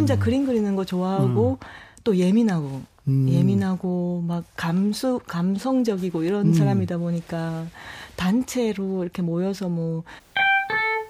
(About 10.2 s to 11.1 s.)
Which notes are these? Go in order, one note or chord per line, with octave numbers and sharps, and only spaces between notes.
G5
A4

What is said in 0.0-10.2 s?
혼자 그림 그리는 거 좋아하고 음. 또 예민하고 음. 예민하고 막 감수 감성적이고 이런 음. 사람이다 보니까 단체로 이렇게 모여서 뭐